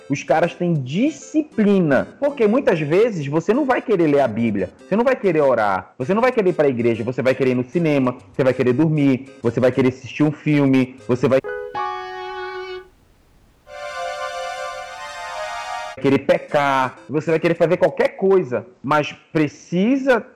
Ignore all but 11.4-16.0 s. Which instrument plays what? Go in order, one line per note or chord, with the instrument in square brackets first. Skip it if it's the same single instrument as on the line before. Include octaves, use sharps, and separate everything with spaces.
[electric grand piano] G#4 B4 F#6
[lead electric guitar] F#4 [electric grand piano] G#5 C#6 D6
[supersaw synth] C5 D5 F5 F#5 D6 F#6
A5 C6 D#6 G6 A#6
D#5 F5 F#5 G#5 A#5 D6